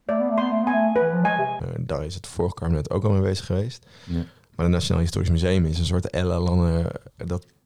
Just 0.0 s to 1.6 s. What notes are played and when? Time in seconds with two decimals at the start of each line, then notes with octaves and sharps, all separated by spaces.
0.09 A3 D5
0.20 B3
0.30 A3
0.38 B3 C6
0.51 A3
0.63 B3 G#5
0.73 A3
0.96 B4
1.02 E3
1.13 F3
1.24 G#3 G#5
1.39 C3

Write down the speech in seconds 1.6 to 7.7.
daar is het vorige kabinet ook al mee bezig geweest. Ja. Maar het Nationaal Historisch Museum is een soort ellenlange, dat,